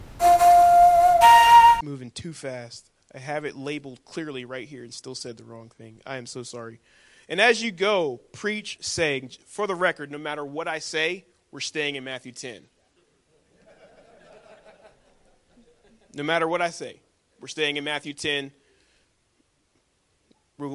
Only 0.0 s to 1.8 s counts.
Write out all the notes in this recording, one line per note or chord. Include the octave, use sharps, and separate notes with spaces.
F5
F5
A#5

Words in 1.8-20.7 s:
moving too fast. I have it labeled clearly right here and still said the wrong thing. I am so sorry. And as you go, preach, saying, for the record, no matter what I say, we're staying in Matthew 10. no matter what I say. We're staying in Matthew 10. We'll,